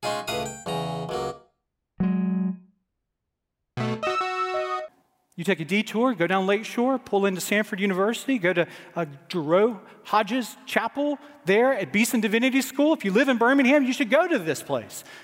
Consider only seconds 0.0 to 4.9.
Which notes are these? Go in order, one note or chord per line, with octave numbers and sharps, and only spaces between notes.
G#3 C#4 D#4 F4 G#4
C#2 A2 B4 F5 D#6
G5
E2 C#3 A#5
C#2 F#3 A#3
F#3 G#3
B2 A3
F#4 D#5 E6
F#4
D#5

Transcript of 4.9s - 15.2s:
You take a detour, go down Lakeshore, pull into Samford University, go to uh, Hodges Chapel there at Beeson Divinity School. If you live in Birmingham, you should go to this place.